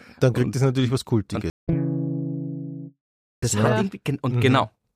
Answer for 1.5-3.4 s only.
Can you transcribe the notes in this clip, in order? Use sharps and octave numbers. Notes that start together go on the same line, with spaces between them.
C#3 E3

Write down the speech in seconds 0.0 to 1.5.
Dann kriegt Und- das natürlich was Und Kultiges.